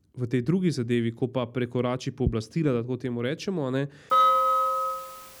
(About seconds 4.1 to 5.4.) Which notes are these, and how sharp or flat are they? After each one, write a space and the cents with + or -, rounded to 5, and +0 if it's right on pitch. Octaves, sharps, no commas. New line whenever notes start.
C5 +15 B5 +45 D#6 +40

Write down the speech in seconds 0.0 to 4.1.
v tej drugi zadevi, ko pa prekorači pooblastila, da tako temu rečemo, ne,